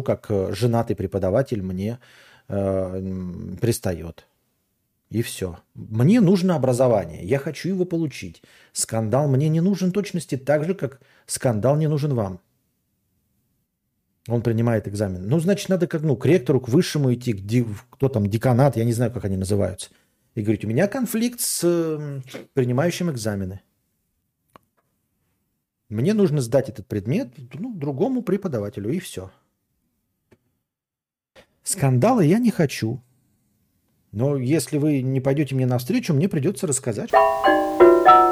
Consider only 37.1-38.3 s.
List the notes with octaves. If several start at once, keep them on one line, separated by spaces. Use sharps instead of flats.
G#4 E5 F5 G5 B5 C#6
D#4 F#4 D5 D#5 G5 C6
F4 F#4 B4 C#5 E5
D#5 F#5 A#5 E6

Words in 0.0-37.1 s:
как э, женатый преподаватель мне э, пристает. И все. Мне нужно образование. Я хочу его получить. Скандал мне не нужен точности так же, как скандал не нужен вам. Он принимает экзамен. Ну, значит, надо как, ну, к ректору, к высшему идти, к ди, кто там, деканат, я не знаю, как они называются. И говорить, у меня конфликт с э, принимающим экзамены. Мне нужно сдать этот предмет ну, другому преподавателю, и все. Скандалы я не хочу. Но если вы не пойдете мне навстречу, мне придется рассказать,